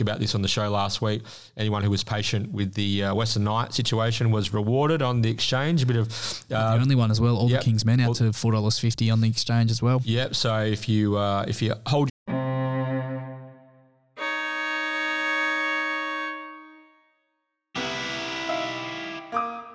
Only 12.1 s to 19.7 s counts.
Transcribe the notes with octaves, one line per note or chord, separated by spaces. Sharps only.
C3
D#4 C#5
C2 B3 E4 G4
D#4 E5 F5
A#3 D6 D#6